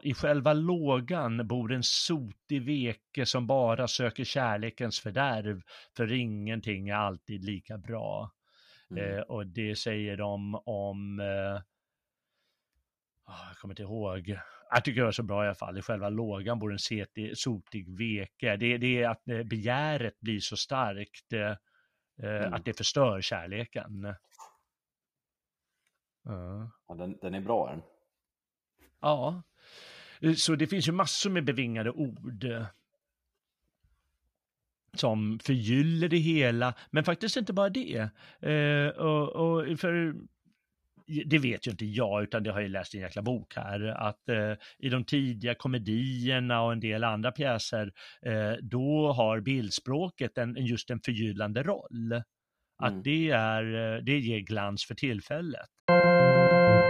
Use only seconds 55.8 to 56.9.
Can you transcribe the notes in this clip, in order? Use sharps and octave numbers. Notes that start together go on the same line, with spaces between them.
F3 C5
F3
C3
F3
F3
A2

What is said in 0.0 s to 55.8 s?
I själva lågan bor en sotig veke som bara söker kärlekens fördärv, för ingenting är alltid lika bra. Mm. Eh, och det säger de om, eh, oh, jag kommer inte ihåg, jag tycker det var så bra i alla fall, i själva lågan bor en sotig veke. Det, det är att eh, begäret blir så starkt, Eh, mm. Att det förstör kärleken. Ja, den, den är bra den. Ja, eh, så det finns ju massor med bevingade ord eh, som förgyller det hela, men faktiskt inte bara det. Eh, och, och, för det vet ju inte jag, utan det har jag läst i en jäkla bok här, att eh, i de tidiga komedierna och en del andra pjäser, eh, då har bildspråket en, just en förgyllande roll. Att mm. det, är, eh, det ger glans för tillfället.